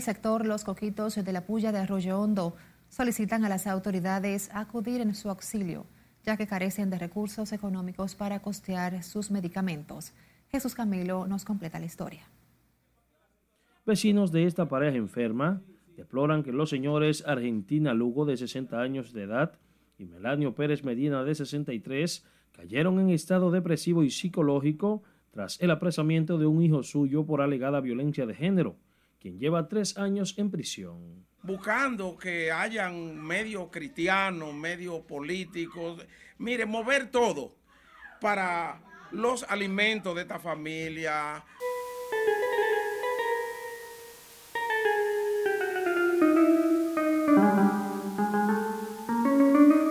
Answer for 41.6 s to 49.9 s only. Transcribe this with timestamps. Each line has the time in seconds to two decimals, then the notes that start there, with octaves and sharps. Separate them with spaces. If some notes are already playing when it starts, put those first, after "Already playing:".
Already playing: B4
42.12 A4
42.27 G#4
42.42 B4
42.53 A#4
42.58 G#4
42.62 A4
42.73 G#4
43.03 B4
43.19 A#4
44.55 A#4
44.70 A4
44.85 G#4
45.46 G4
45.61 F#4
45.76 F#4
45.86 F4
45.97 F4
46.22 D#4
46.36 E4
46.97 D#4
47.28 D4
47.37 G3
47.42 G#3
47.58 G3
48.18 G#3
48.34 G#3
48.49 A3
49.09 A#3
49.25 C#4
49.40 C#4
49.55 D4
49.70 D#4